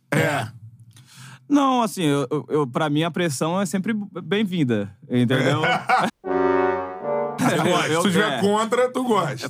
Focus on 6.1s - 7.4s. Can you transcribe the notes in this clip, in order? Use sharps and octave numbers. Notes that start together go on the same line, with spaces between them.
F#2 G3 C#4 F#4
D3 G#3 A#3 B3 D4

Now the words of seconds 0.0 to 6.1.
É. Não, assim, eu, eu, pra mim a pressão é sempre bem-vinda, entendeu?